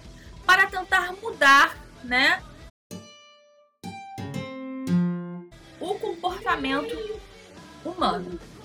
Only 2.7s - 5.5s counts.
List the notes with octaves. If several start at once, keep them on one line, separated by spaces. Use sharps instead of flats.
D5
G5
C#3
C4
F3